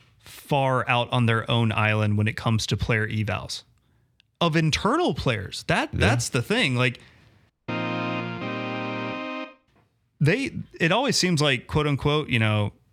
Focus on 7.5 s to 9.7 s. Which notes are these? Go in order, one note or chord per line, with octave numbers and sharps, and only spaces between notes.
A#2 F3 C4 D#4
A#2 G3 C4 D#4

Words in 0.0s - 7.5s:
far out on their own island when it comes to player evals of internal players. That that's the thing. Like